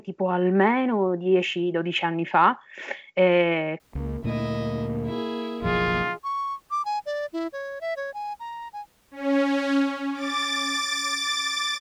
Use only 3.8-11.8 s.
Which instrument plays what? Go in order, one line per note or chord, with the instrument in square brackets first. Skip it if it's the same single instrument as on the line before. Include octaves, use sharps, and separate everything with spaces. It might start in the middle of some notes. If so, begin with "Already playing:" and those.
[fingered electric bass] C#2 [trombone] A#3
[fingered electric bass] D2 A#2 A3 [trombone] A#3 [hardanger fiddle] E4 D#5
[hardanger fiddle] E4 G#4
[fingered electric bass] F#1 B1 F3 [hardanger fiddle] G#3 G#4 [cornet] F4
[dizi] C#6
D6
G#5
D5
E4
C#5
E5
C#5
G#5
A#5
G#5
[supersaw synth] C#4
D6 A6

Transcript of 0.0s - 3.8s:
tipo almeno 10-12 anni fa, eh,